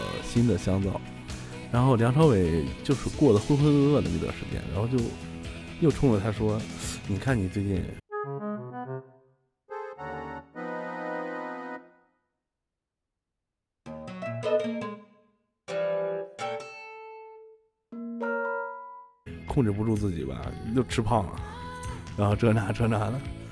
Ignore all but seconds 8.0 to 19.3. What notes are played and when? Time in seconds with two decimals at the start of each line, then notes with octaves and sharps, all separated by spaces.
8.12 G#4
8.25 C#3
8.39 G#3
8.57 B2
8.71 B3
8.86 C3
9.70 G#4 A4 C5
9.98 D#2 D3 C#4 A4 F#5 A#5
10.55 F3 B3 C4 D#4 B4 D#5
13.86 D#2
14.08 F#3
14.22 A#2 E5
14.43 B3 A4 D#5
14.59 A#3 A#4
14.81 G#3
15.68 E3 F3 G3
16.39 A#2 A3 A4 G5
16.60 A4
17.92 A#3
18.21 A#4 C#5 A#5 F6
18.45 B5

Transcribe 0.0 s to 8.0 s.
新的香皂，然后梁朝伟就是过得浑浑噩噩的那段时间，然后就又冲着他说：“你看你最近